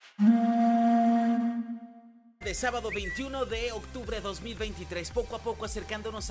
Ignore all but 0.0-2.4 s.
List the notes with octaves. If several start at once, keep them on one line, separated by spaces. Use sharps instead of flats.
G#3
A#3
A#3